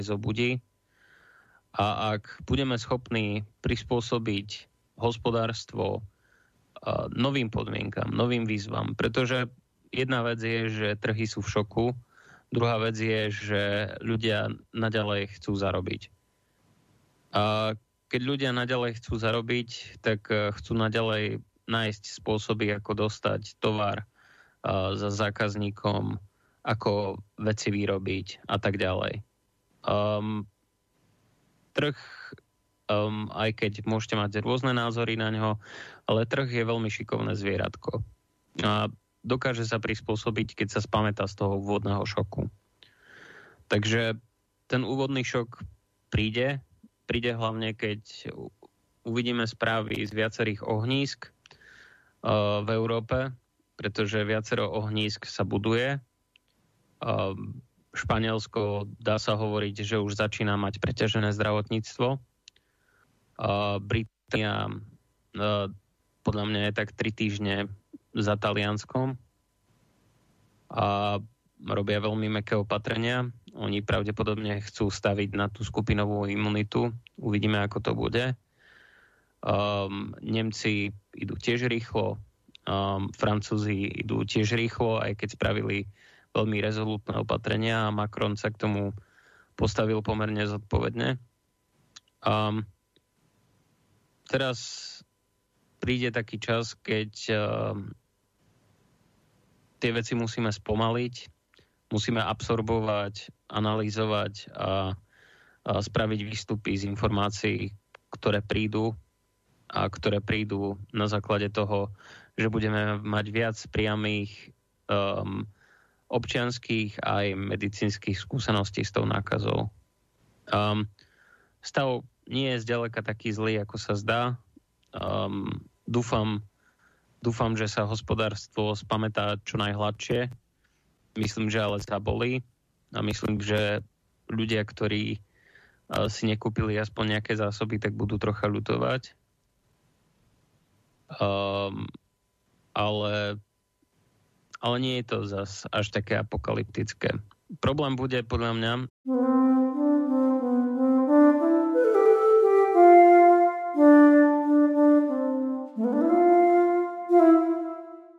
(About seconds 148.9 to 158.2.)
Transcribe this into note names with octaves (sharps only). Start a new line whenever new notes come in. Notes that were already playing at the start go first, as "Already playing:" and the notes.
C4
B3
C4
D4
C4
B3
C4
D4
E4
B4
A4
G4
A4
G4
F4
D4
D4
D4
C4
A3
B3
D4
E4
F4
F4
E4